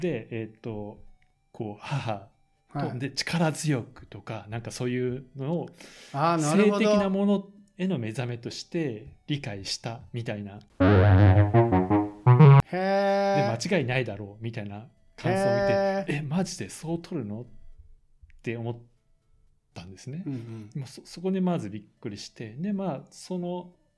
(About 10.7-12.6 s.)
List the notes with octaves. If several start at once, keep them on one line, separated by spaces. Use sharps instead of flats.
F#2
G#2
F#2
G#2
F#2
G#2
F#2
G#2
A#2
F#2
G#2
B2
D#3
C#3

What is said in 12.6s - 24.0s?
で間違いないだろうみたいな感想を見てえマジでそう取るの？って思ったんですね。うんうん。まあ、そそこでまずびっくりしてでまあその